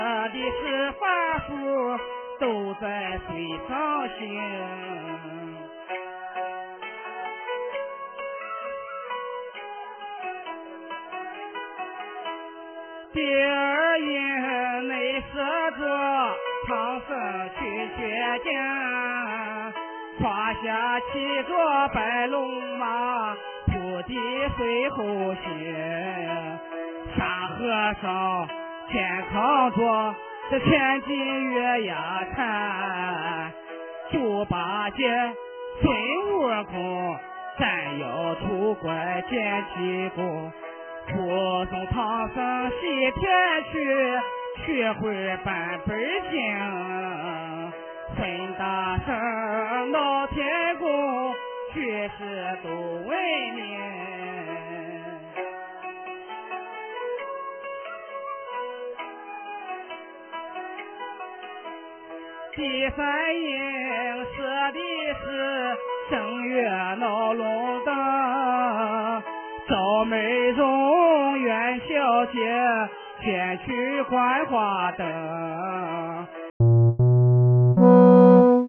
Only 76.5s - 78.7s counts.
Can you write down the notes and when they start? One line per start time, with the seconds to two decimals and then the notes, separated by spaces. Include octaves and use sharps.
76.60 A#2
76.99 B2
77.77 F#3 B3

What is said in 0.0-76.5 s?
的是法术都在水上行。第二营内设着唐僧去取经，胯下骑着白龙马，菩提随后行。沙和尚肩扛着这千斤月牙铲，猪八戒、孙悟空斩妖除怪剑气功。护送唐僧西天去，学会半本经。孙大圣闹天宫，举世都为名。第三营设的是正月闹龙灯。赵美容元小姐先去观花灯，